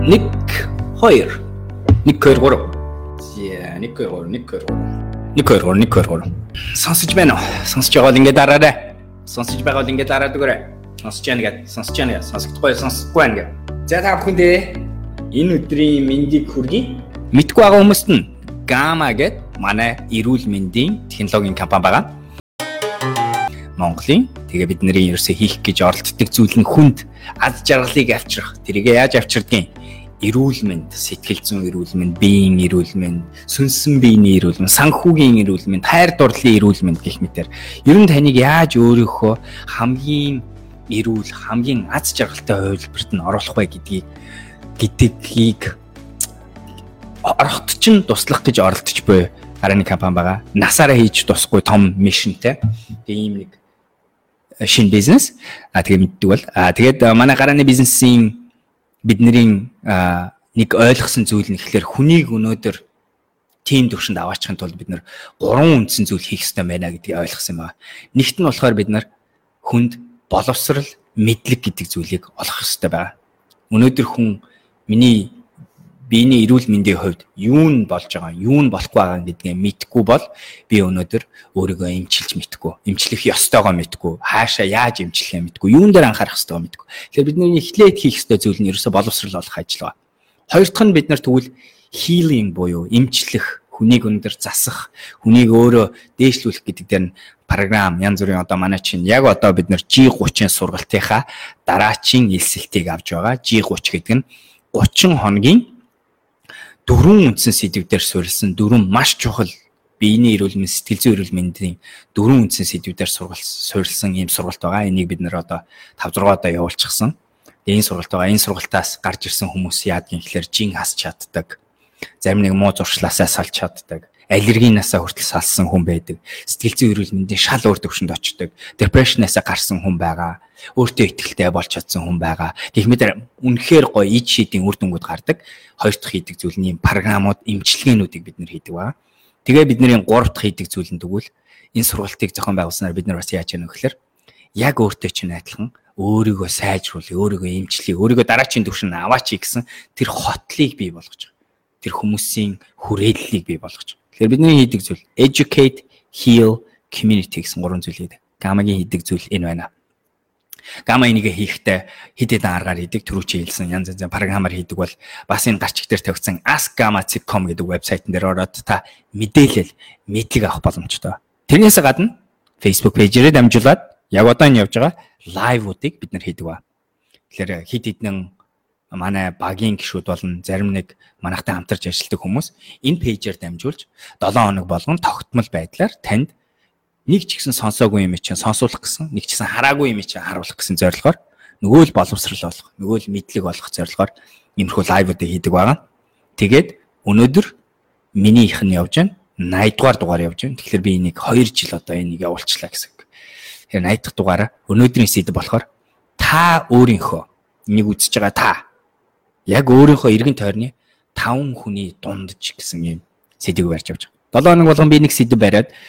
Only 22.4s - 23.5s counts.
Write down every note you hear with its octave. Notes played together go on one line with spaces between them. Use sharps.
D#4
G#3
C3
A#2
G5